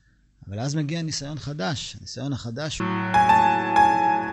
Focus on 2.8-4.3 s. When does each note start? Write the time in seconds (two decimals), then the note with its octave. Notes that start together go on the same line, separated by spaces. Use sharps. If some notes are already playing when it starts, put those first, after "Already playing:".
Already playing: A2 F#3
3.14 G#5
3.29 A5
3.76 G#5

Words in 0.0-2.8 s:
אבל אז מגיע ניסיון חדש. הניסיון החדש